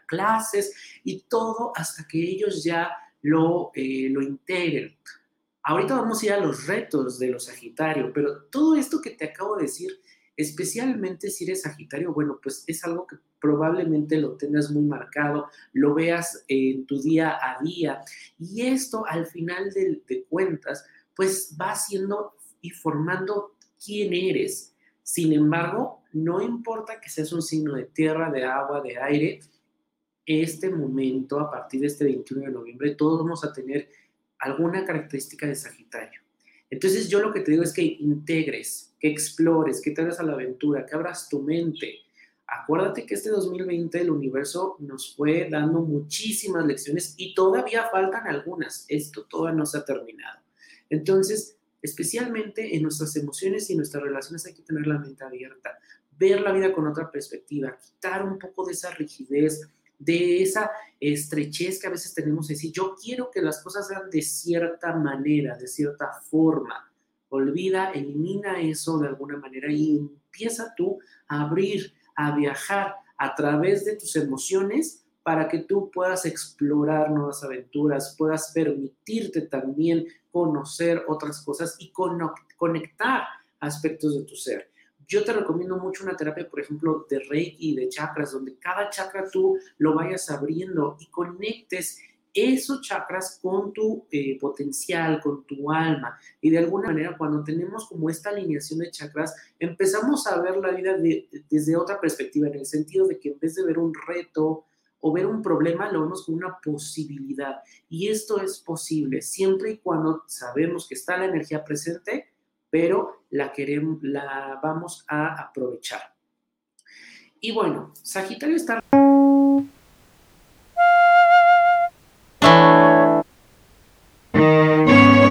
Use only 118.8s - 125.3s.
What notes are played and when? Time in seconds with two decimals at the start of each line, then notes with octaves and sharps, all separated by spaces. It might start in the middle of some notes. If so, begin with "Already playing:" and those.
118.93 C#4
120.77 F5
122.42 E3 A3 D4 C#5
124.34 D#3
124.87 G#2 B3 C#4 C#5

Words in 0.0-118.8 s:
clases y todo hasta que ellos ya lo, eh, lo integren. Ahorita vamos a ir a los retos de los Sagitario, pero todo esto que te acabo de decir, especialmente si eres Sagitario, bueno, pues es algo que probablemente lo tengas muy marcado, lo veas en tu día a día y esto al final de, cuentas, pues va haciendo y formando quién eres. Sin embargo, no importa que seas un signo de tierra, de agua, de aire, este momento, a partir de este 21 de noviembre, todos vamos a tener alguna característica de Sagitario. Entonces yo lo que te digo es que integres, que explores, que te hagas a la aventura, que abras tu mente. Acuérdate que este 2020 el universo nos fue dando muchísimas lecciones y todavía faltan algunas. Esto todavía no se ha terminado. Entonces, especialmente en nuestras emociones y en nuestras relaciones hay que tener la mente abierta, ver la vida con otra perspectiva, quitar un poco de esa rigidez, de esa estrechez que a veces tenemos de decir, yo quiero que las cosas sean de cierta manera, de cierta forma. Olvida, elimina eso de alguna manera y empieza tú a abrir, a viajar a través de tus emociones para que tú puedas explorar nuevas aventuras, puedas permitirte también conocer otras cosas y conectar aspectos de tu ser. Yo te recomiendo mucho una terapia, por ejemplo, de Reiki, de chakras, donde cada chakra tú lo vayas abriendo y conectes esos chakras con tu eh, potencial, con tu alma. Y de alguna manera, cuando tenemos como esta alineación de chakras, empezamos a ver la vida desde otra perspectiva, en el sentido de que en vez de ver un reto, o ver un problema lo vemos como una posibilidad. Y esto es posible siempre y cuando sabemos que está la energía presente, pero la, queremos, la vamos a aprovechar. Y bueno, Sagitario está